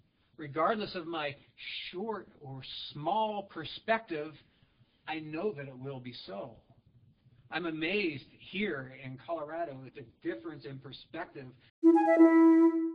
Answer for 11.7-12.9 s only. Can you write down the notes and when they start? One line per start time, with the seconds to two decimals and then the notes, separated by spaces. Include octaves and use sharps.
11.83 E4
11.95 G#5
12.07 E5
12.18 E4